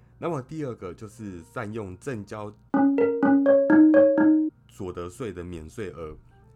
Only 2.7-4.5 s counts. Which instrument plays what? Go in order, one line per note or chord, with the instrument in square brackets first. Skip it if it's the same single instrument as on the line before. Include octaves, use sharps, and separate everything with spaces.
[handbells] C#4
A#4
C#4
C#5
D#4
C#5
D#4